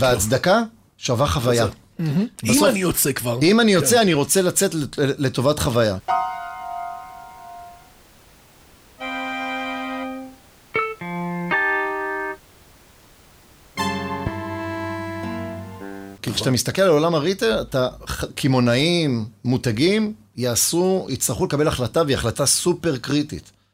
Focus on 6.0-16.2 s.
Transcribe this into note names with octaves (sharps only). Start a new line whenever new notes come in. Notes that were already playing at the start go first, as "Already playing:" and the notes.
F5 F#5 A#5 C6 D#6
C4 C5 D#5 F5 G5 B5
A4 E6
F3
D#4 G4 A5
F#2 C#3 G3 F4 A5 C6
G2 F#3 G#3 E4
F#2 A#3 E5
G2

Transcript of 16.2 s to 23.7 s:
כי כשאתה מסתכל על עולם ה retail, אתה, קמעונאים, מותגים, יעשו, יצטרכו לקבל החלטה, והיא החלטה סופר קריטית.